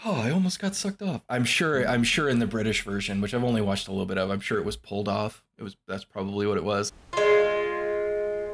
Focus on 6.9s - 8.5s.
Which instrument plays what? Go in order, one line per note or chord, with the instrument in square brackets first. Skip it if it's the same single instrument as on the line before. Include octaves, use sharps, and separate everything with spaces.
[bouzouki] G#3 F4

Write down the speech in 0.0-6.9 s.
Oh, I almost got sucked off. I'm sure. I'm sure in the British version, which I've only watched a little bit of, I'm sure it was pulled off. It was. That's probably what it was.